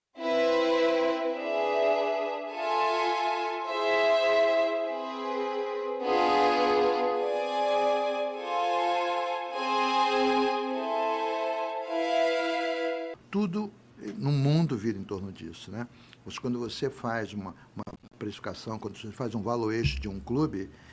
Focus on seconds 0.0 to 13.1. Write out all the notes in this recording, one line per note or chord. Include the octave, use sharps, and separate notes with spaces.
C4 E4 B4
D4 G#4 B4 E5
F4 A4 E5 G#5
E4 G#4 C5 E5
C4 G#4 B4
B3 D4 F4 G#4
C4 G#4 D5 G#5
F4 A4 C5 G#5
C4 G#4 C5 G#5
E4 A4 C5 E5 G#5
E4 B4 F5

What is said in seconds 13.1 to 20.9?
tudo no mundo vira em torno disso. Né? Quando você faz uma, uma precificação, quando você faz um valuation de um clube,